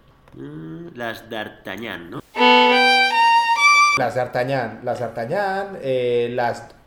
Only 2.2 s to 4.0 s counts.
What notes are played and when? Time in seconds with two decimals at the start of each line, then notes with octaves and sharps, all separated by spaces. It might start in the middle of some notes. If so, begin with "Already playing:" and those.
2.36 B3 A4
2.73 G5
3.14 A#5
3.58 D6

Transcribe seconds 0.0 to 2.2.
Mm, las D'Artagnan, ¿no?